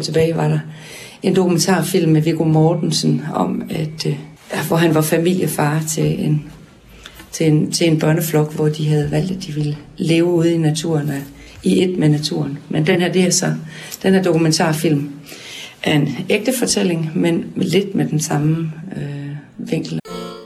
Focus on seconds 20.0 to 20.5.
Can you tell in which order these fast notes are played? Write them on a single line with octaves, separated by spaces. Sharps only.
A4 F3 A#3 C#4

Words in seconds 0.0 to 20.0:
tilbage var der en dokumentarfilm med Viggo Mortensen om, at, uh, hvor han var familiefar til en til en, til en børneflok, hvor de havde valgt, at de ville leve ude i naturen og i et med naturen. Men den her, det er så, den her dokumentarfilm er en ægte fortælling, men lidt med den samme øh, vinkel